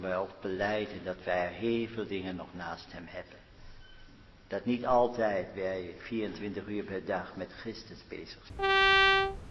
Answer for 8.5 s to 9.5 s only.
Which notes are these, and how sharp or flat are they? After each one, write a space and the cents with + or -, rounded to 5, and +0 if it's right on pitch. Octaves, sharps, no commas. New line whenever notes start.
G4 -15